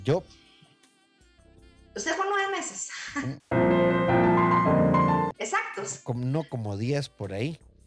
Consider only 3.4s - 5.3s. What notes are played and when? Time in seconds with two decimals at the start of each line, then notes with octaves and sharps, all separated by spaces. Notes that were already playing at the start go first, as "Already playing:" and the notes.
3.51 C2 A#2 F3 C5
3.71 C5
3.90 C5
4.08 C2 A#2 F3 G5
4.24 A5
4.37 C6
4.51 C6
4.65 F2 D3 G3 A#3 D#5
4.94 C6
5.08 A5